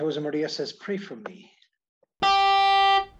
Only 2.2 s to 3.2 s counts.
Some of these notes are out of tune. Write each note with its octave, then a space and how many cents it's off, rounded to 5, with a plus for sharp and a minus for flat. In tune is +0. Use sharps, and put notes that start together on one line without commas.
G4 +5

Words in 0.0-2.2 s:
Josemaria says, Pray for me.